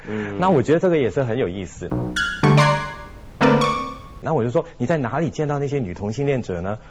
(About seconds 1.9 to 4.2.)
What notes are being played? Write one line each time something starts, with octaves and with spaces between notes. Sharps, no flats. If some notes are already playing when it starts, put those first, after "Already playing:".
B1
F6 F#6 G#6
D3 G3 A3 C#6
D5 A#5 C6 F#6 G#6 C7
D3 A3 A#3 C4 B4 D5
C#6 D6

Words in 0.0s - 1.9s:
嗯那我觉得这个也是很有意思。